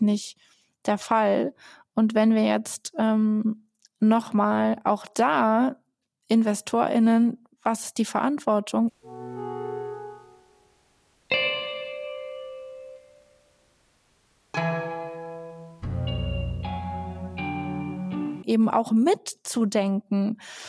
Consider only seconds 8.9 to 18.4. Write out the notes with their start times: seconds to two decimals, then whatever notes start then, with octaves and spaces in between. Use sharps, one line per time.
9.04 B2 F#4 A4
9.36 G#4
11.32 C5 D5
14.54 E3 G#5
15.82 F2 B2
16.08 B1 C#5
16.65 F#3 E5 F5 G#5
17.38 D3 F#3 G5
18.12 D3 A#3 D4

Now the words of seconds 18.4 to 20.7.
eben auch mitzudenken.